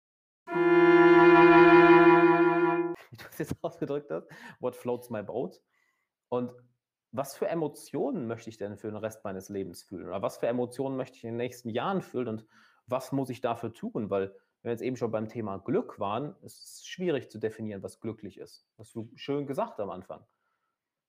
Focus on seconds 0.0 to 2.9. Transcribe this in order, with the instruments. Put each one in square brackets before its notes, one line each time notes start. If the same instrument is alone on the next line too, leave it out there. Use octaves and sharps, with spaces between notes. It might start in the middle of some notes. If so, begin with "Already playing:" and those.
[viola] E3 F4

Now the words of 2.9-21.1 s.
wie du es jetzt ausgedrückt hast, what floats my boat. Und was für Emotionen möchte ich denn für den Rest meines Lebens fühlen? Oder was für Emotionen möchte ich in den nächsten Jahren fühlen und was muss ich dafür tun? Weil wenn wir jetzt eben schon beim Thema Glück waren, ist es schwierig zu definieren, was glücklich ist. Das hast du schön gesagt am Anfang.